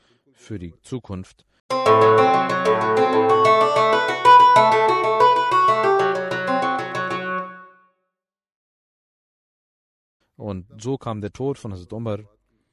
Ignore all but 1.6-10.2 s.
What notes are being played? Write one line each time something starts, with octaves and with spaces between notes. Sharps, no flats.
C4
A2
F#3
C4
F#3
F#3
A2
F#3
C4
A2
F#4
A3
D4
A3
B4
F#4
B4
B4
A3
A3
F#4
A3
B4
B4
F#4
A3
G4
F#3
F#3
F#3
C4
F#3
F#3
F#3
F#3